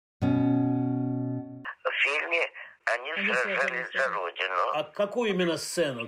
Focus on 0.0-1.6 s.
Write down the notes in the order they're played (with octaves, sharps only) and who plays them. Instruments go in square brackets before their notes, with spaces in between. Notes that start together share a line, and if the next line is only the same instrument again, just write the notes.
[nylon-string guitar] B2 C#4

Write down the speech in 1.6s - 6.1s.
в фильме «Они сражались за родину». А какую именно сцену?